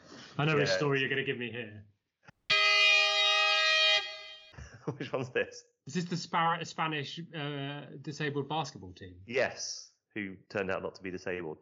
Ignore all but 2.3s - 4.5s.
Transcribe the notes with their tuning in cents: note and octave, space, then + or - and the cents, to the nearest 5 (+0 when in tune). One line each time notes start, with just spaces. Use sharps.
G#4 -35 D#5 +25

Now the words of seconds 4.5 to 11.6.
which one's this? Is this the Spar- Spanish uh, disabled basketball team? Yes, who turned out not to be disabled.